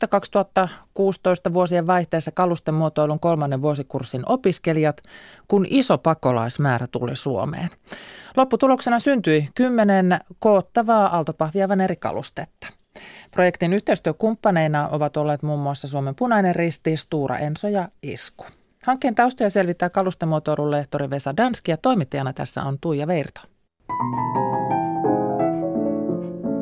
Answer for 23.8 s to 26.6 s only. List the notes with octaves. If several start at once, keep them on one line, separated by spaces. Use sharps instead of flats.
B5
B2 A#5 C6
A#5
A5 B5
G3 C4 G#5 A#5
G#5 A#5
E3 G5 A5
G5
G#3 C4 D#4 F#5 G#5
F5
E3 E5 F#5
C#5
A3 D4
C#5
F3
A3 C#4